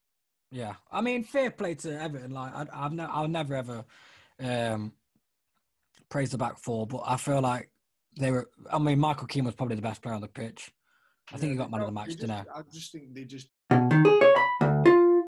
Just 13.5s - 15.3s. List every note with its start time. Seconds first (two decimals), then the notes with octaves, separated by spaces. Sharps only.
13.71 B2
13.91 D#3
14.05 G#4
14.21 C#5
14.36 B5
14.61 D2
14.86 F4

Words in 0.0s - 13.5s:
Yeah, I mean, fair play to Everton. Like, I, I've no, I'll never ever um, praise the back four, but I feel like they were. I mean, Michael Keane was probably the best player on the pitch. I think he got man of the match, didn't just, I just think they just